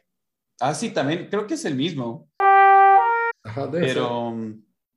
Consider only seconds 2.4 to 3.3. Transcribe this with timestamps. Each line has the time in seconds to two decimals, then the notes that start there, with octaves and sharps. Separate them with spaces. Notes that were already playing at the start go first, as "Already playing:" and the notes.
Already playing: G4
2.98 A#4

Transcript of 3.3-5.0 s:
Ajá, de Pero, um,